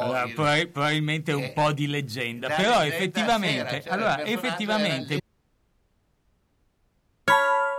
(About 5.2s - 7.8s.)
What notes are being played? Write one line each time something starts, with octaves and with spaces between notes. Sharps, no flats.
C#5 A5 B5 F6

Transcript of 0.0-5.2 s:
Allora, il, probabilmente un eh, po' di leggenda, però leggenda effettivamente, c'era, c'era, allora, effettivamente